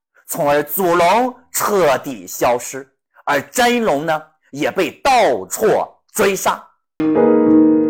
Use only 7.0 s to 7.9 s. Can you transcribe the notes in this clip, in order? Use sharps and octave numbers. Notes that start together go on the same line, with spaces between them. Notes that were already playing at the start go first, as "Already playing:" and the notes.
Already playing: D#3
A#3 D#4 G#4 B4
D#3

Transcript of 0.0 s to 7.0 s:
从而祖龙彻底消失。而真龙呢，也被倒错追杀。